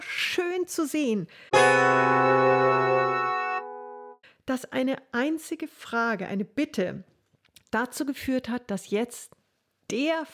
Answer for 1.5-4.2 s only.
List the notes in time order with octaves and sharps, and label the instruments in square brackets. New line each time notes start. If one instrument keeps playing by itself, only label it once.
[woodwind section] C3 [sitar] B3 G#4 [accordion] F#4 E6